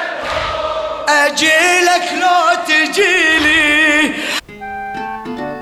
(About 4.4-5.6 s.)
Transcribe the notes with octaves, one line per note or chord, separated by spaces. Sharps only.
G#3
G5
A3 A4
B3 F4 A4
D3 D4 F#4 A5